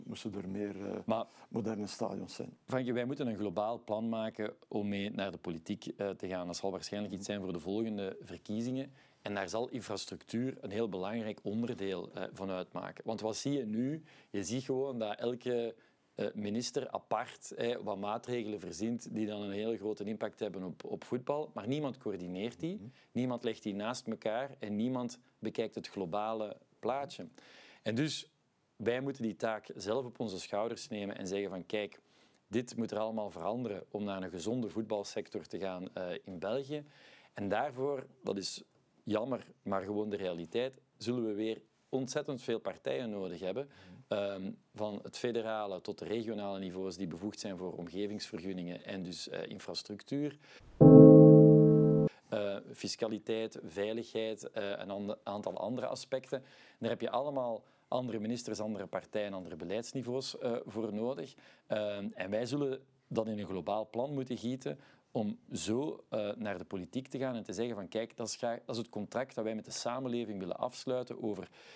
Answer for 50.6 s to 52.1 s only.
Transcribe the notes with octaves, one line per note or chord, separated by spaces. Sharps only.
D#3 A3 C4